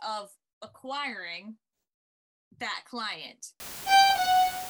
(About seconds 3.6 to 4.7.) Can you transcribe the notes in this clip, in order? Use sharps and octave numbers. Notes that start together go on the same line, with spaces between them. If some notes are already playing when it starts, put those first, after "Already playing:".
G5
F#5